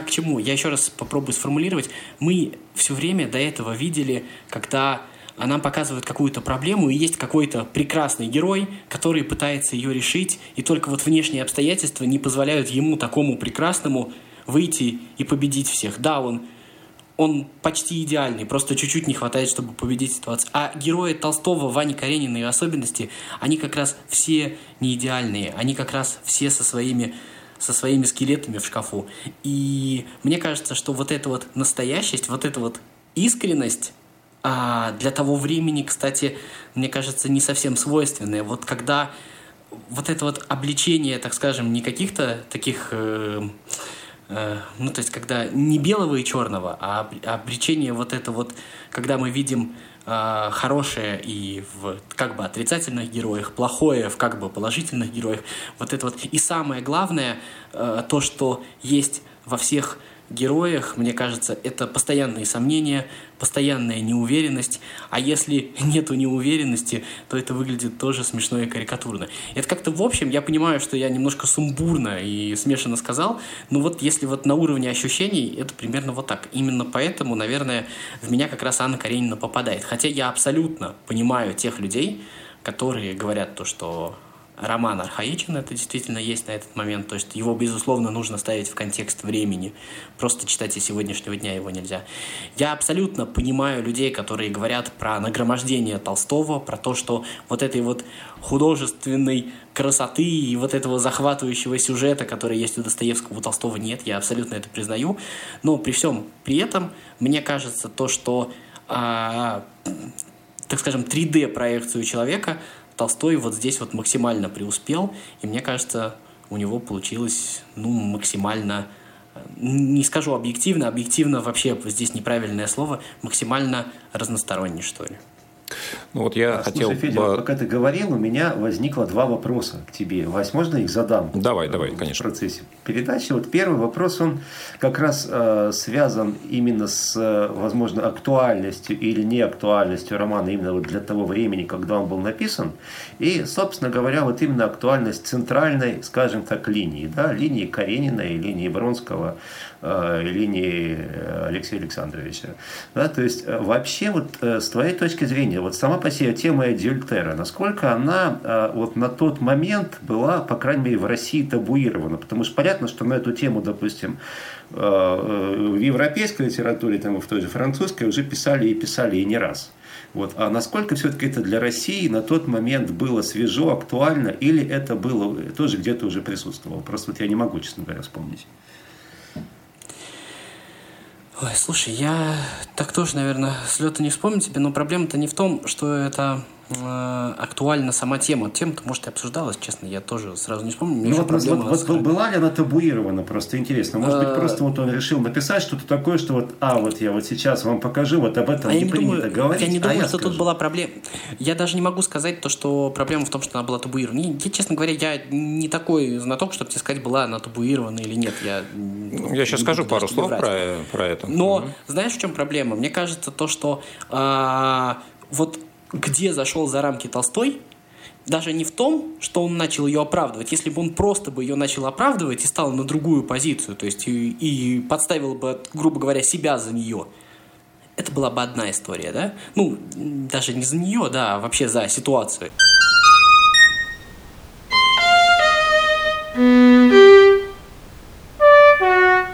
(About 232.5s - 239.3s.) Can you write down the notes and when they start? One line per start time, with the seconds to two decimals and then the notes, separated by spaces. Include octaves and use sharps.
232.59 G6
232.81 F6
233.03 D#6
233.54 A#6
234.71 C6
235.00 F5
235.42 D#5
236.36 B3
236.93 G4
238.40 D5
238.81 F#4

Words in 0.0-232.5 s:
к чему? Я еще раз попробую сформулировать. Мы все время до этого видели, когда нам показывают какую-то проблему, и есть какой-то прекрасный герой, который пытается ее решить, и только вот внешние обстоятельства не позволяют ему, такому прекрасному, выйти и победить всех. Да, он он почти идеальный, просто чуть-чуть не хватает, чтобы победить ситуацию. А герои Толстого, Вани Каренина и особенности, они как раз все не идеальные, они как раз все со своими со своими скелетами в шкафу. И мне кажется, что вот эта вот настоящесть, вот эта вот искренность а, для того времени, кстати, мне кажется, не совсем свойственная. Вот когда вот это вот обличение, так скажем, не каких-то таких... Э, ну, то есть, когда не белого и черного, а обречение вот это вот, когда мы видим э, хорошее и в как бы отрицательных героях, плохое в как бы положительных героях, вот это вот. И самое главное, э, то, что есть во всех героях, мне кажется, это постоянные сомнения, постоянная неуверенность. А если нету неуверенности, то это выглядит тоже смешно и карикатурно. Это как-то в общем, я понимаю, что я немножко сумбурно и смешанно сказал, но вот если вот на уровне ощущений, это примерно вот так. Именно поэтому, наверное, в меня как раз Анна Каренина попадает. Хотя я абсолютно понимаю тех людей, которые говорят то, что роман архаичен, это действительно есть на этот момент, то есть его, безусловно, нужно ставить в контекст времени, просто читать из сегодняшнего дня его нельзя. Я абсолютно понимаю людей, которые говорят про нагромождение Толстого, про то, что вот этой вот художественной красоты и вот этого захватывающего сюжета, который есть у Достоевского, у Толстого нет, я абсолютно это признаю, но при всем при этом мне кажется то, что а, так скажем, 3D-проекцию человека Толстой вот здесь вот максимально преуспел, и мне кажется, у него получилось ну, максимально, не скажу объективно, объективно вообще здесь неправильное слово, максимально разносторонне, что ли. Ну вот я Слушай, хотел... Федя, бы... пока ты говорил, у меня возникло два вопроса к тебе. Возможно, их задам? Давай, давай, конечно. В процессе передачи. Вот первый вопрос, он как раз э, связан именно с, э, возможно, актуальностью или неактуальностью романа именно вот для того времени, когда он был написан. И, собственно говоря, вот именно актуальность центральной, скажем так, линии. Да? Линии Каренина и линии Бронского Э, линии э, Алексея Александровича. Да, то есть вообще вот с твоей точки зрения, вот сама по себе тема Эдюльтера, насколько она вот на тот момент была, по крайней мере, в России табуирована? Потому что понятно, что на эту тему, допустим, в европейской литературе, там, в той же французской уже писали и писали и не раз. Вот. А насколько все-таки это для России на тот момент было свежо, актуально, или это было тоже где-то уже присутствовало? Просто вот я не могу, честно говоря, вспомнить. Ой, слушай, я так тоже, наверное, с лета не вспомню тебе, но проблема-то не в том, что это Э, актуальна сама тема. Тема-то, может, и обсуждалась, честно, я тоже сразу не вспомню. Ну, вот, вот, вот была ли она табуирована, просто интересно. Может быть, э, просто вот он решил написать что-то такое, что вот, а, вот я вот сейчас вам покажу, вот об этом а не принято думаю, говорить, Я не а думаю, я что скажу. тут была проблема. Я даже не могу сказать то, что проблема в том, что она была табуирована. Я, честно говоря, я не такой знаток, чтобы тебе сказать, была она табуирована или нет. Я, я сейчас скажу пару слов про, про это. Но угу. знаешь, в чем проблема? Мне кажется, то, что а, вот где зашел за рамки Толстой, даже не в том, что он начал ее оправдывать. Если бы он просто бы ее начал оправдывать и стал на другую позицию, то есть и, и подставил бы, грубо говоря, себя за нее, это была бы одна история, да? Ну, даже не за нее, да, а вообще за ситуацию.